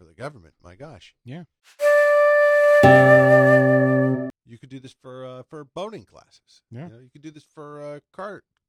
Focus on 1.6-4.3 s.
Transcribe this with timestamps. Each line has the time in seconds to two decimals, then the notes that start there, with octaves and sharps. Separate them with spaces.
1.81 D5
2.83 C3